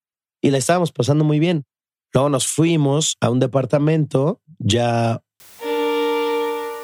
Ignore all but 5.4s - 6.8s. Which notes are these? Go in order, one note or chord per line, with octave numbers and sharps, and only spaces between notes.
D4 A#4